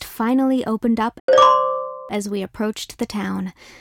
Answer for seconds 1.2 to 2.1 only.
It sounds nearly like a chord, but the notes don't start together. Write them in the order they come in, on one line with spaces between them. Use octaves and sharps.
C5 D5 D6 C6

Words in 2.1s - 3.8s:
as we approached the town.